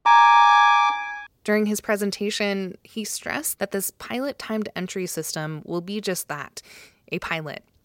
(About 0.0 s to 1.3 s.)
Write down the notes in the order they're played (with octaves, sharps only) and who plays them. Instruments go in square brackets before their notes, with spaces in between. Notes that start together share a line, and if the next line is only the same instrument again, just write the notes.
[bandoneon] G#5 D6 [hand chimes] A#5